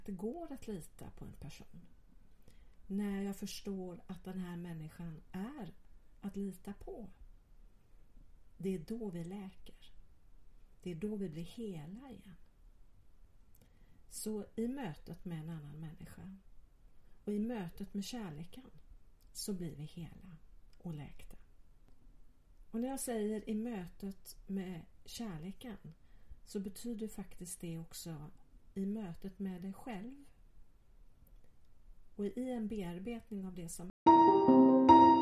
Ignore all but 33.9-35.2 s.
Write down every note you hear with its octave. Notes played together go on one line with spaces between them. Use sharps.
E4 A#5
G4
C4
C5
E4 A#5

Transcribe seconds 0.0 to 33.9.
det går att lita på en person, när jag förstår att den här människan är att lita på, det är då vi läker. Det är då vi blir hela igen. Så i mötet med en annan människa och i mötet med kärleken så blir vi hela och läkta. Och när jag säger i mötet med kärleken så betyder faktiskt det också i mötet med dig själv. Och i en bearbetning av det som